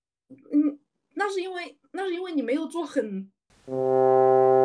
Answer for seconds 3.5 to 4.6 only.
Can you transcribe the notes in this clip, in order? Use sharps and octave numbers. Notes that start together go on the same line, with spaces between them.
C3